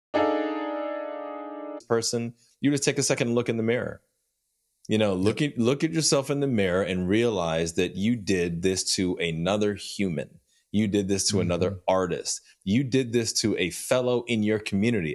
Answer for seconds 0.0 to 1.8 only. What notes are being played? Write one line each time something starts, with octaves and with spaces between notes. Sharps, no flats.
D4 D#4 G#4 A4 D5 F5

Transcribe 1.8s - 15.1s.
person, you just take a second and look in the mirror. You know, look at look at yourself in the mirror and realize that you did this to another human. You did this to another artist. You did this to a fellow in your community.